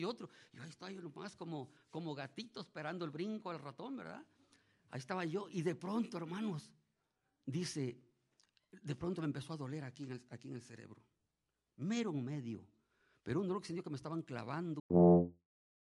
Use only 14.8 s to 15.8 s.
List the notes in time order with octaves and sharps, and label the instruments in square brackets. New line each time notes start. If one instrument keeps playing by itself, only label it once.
[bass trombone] F2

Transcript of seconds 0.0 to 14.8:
otro. Y ahí estaba yo nomás como, como gatito esperando el brinco al ratón, ¿verdad? Ahí estaba yo y de pronto, hermanos, dice, de pronto me empezó a doler aquí en el, aquí en el cerebro. Mero medio. Pero un dolor que que me estaban clavando